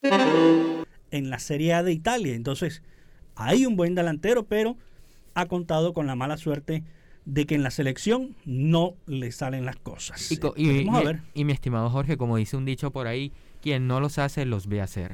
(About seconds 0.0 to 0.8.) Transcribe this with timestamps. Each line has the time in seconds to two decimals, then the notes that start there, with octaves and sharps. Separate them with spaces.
0.04 C#4
0.11 G3
0.18 C4
0.25 D#3
0.32 E3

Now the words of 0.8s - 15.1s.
en la Serie A de Italia. Entonces, hay un buen delantero, pero ha contado con la mala suerte de que en la selección no le salen las cosas. Y, Vamos a ver. y, mi estimado Jorge, como dice un dicho por ahí, quien no los hace los ve hacer.